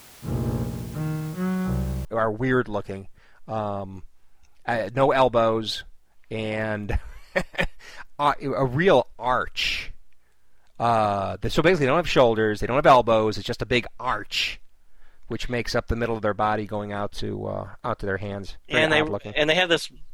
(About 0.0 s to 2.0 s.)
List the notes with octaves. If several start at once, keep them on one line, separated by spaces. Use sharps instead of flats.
F1 A#1
D#3
F#3
C2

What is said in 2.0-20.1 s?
are weird looking. Um, uh, no elbows and a, a real arch. Uh, so basically, they don't have shoulders. They don't have elbows. It's just a big arch, which makes up the middle of their body going out to uh, out to their hands. Very and they looking. and they have this